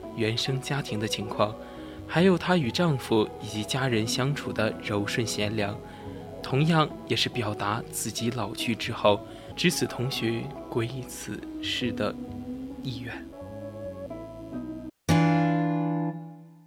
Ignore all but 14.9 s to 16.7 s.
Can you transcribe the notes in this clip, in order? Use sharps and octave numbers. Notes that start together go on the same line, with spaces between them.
E3 D4 F4